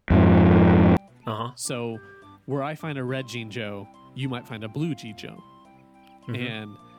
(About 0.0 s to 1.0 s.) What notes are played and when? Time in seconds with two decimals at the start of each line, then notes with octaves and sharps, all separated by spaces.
0.10 F2 G#2 F3